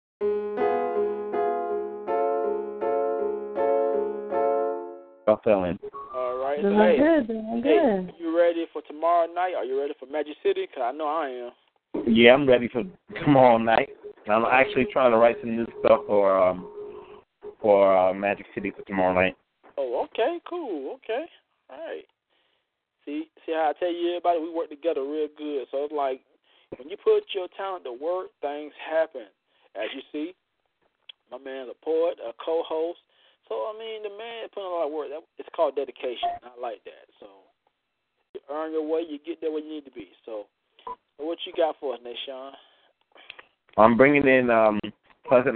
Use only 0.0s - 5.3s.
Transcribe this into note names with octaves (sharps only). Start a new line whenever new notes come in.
G#3
B3 F4 G#4
G#3
B3 F4 G#4
G#3
C#4 F4 A4
G#3
C#4 F4 A4
G#3
C#4 F4 A4
G#3
C#4 F4 A4